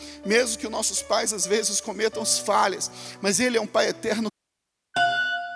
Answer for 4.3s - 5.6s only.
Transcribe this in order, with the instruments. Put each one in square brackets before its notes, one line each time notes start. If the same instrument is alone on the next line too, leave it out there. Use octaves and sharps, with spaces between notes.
[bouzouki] F5 [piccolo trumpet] F#6